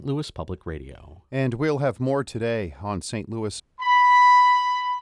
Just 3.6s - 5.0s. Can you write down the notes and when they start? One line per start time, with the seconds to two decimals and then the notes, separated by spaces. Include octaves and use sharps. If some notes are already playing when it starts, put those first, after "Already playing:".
3.80 B5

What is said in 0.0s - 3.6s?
Louis Public Radio. And we'll have more today on St. Louis